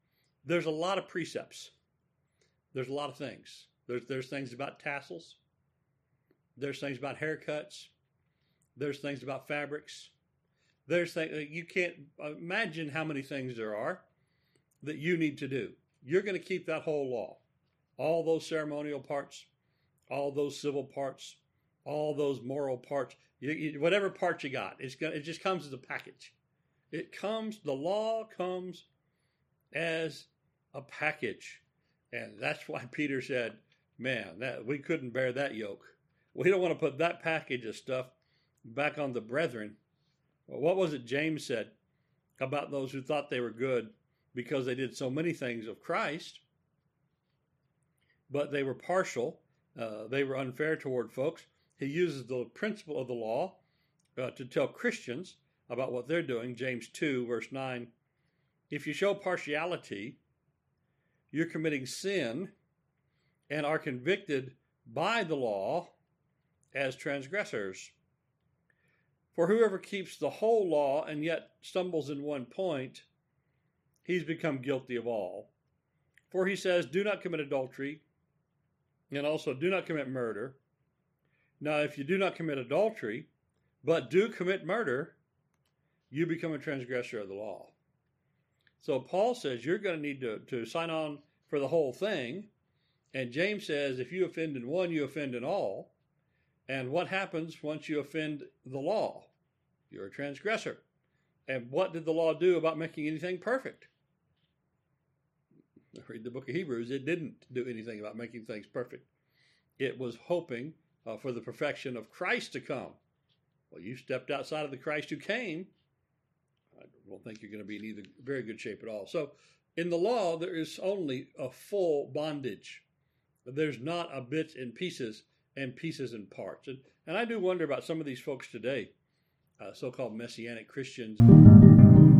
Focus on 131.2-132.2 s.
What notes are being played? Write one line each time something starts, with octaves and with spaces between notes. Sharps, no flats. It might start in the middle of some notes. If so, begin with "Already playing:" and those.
Already playing: A#2 A#3
D#3 G3
G#2
D#3 G3
G#2 C3 C4
D#3 G3